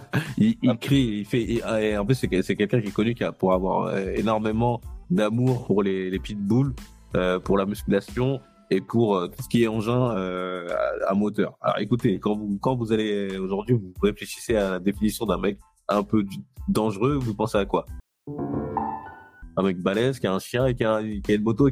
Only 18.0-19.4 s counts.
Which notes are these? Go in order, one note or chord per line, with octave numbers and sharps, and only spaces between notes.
D3
C#2
D2
A5
F#6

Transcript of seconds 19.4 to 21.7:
Un mec balèze qui a un chien et qui a, qui a une moto et